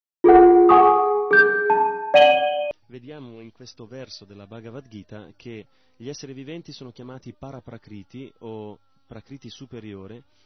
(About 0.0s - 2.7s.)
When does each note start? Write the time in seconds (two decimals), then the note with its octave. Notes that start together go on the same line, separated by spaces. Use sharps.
0.24 F4 G#4 A4 F#5
0.69 G#4 F#5 G#5 C#6 D#6
1.31 G#4 G6
1.70 A5
2.14 D5 F#5 D#7 F#7 G7